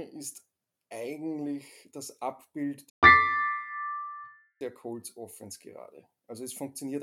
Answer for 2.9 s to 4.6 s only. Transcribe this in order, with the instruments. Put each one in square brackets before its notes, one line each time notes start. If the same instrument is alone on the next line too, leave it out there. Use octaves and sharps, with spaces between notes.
[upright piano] D6 A6 B6 C7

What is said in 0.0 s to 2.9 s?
ist eigentlich das Abbild